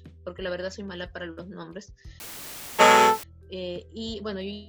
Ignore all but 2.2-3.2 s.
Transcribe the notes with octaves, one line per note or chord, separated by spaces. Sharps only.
B2 F#3 G#3 A4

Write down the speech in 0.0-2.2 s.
porque la verdad soy mala para los nombres.